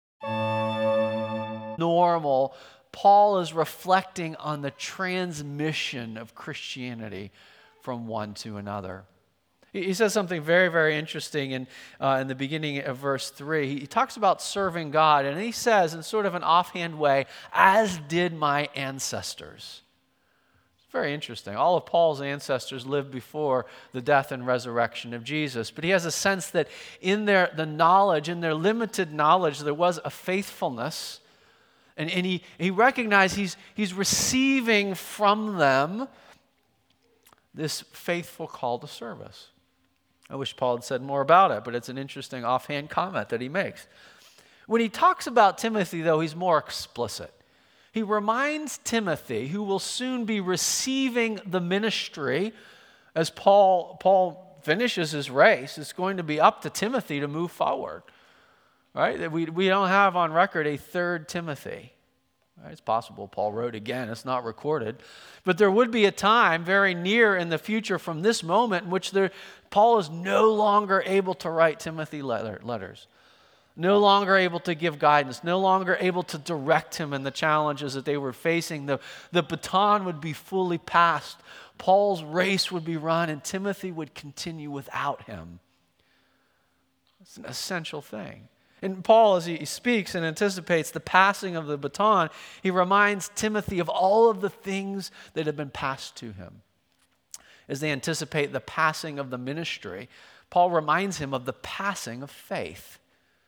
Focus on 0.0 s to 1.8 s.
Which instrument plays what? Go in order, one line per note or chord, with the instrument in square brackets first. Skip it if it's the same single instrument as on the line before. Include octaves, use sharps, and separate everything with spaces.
[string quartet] A2 A5 [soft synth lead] C#5